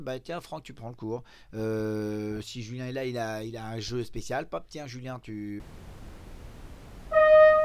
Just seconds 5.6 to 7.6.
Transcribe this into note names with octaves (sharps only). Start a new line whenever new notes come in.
D#5